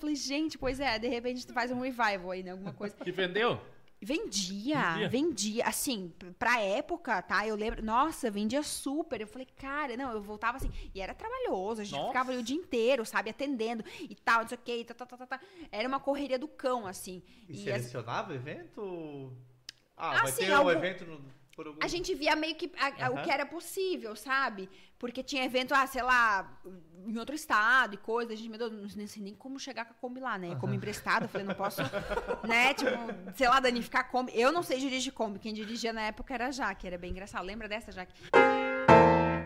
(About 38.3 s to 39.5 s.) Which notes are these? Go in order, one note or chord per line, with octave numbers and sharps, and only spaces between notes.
C4 G#4 A#4 C5
E2 A#3 A4 C5 E5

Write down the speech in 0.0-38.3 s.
Falei, gente, pois é, de repente tu faz um revival aí, né? Alguma coisa. E vendeu? Vendia, Vendia? vendia, assim, pra época, tá? Eu lembro, nossa, vendia super. Eu falei, cara, não, eu voltava assim, e era trabalhoso, a gente Nossa. ficava ali o dia inteiro, sabe, atendendo e tal, não sei o que, tá, tá, tá, tá, tá. Era uma correria do cão, assim. E, E as- selecionava evento? Ah, Ah, vai sim, ter algum- um evento no, algum... A gente via meio que a- a- o Aham. que era possível, sabe? Porque tinha evento, ah, sei lá, em outro estado e coisa. A gente, meu Deus, não sei nem como chegar com a Kombi lá, né? Como emprestada, eu falei, não posso, né? Tipo, sei lá, danificar a Kombi. Eu não sei dirigir Kombi. Quem dirigia na época era a Jaque, era bem engraçado. Lembra dessa, Jaque?